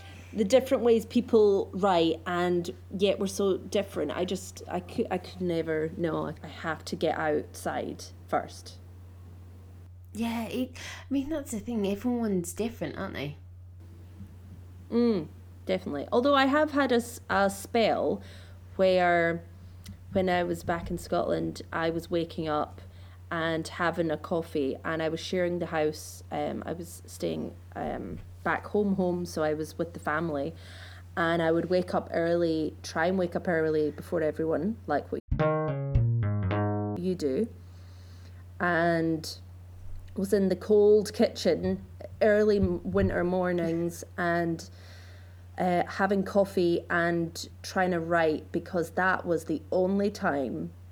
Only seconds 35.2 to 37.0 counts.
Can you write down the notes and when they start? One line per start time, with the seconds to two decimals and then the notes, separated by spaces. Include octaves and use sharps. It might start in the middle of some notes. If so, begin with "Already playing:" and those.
35.31 C#3
35.39 D#3
35.68 C#3
35.95 A#2
36.22 G#2
36.42 F#2
36.51 G#2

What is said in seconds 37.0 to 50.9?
you do, and was in the cold kitchen early winter mornings and uh, having coffee and trying to write because that was the only time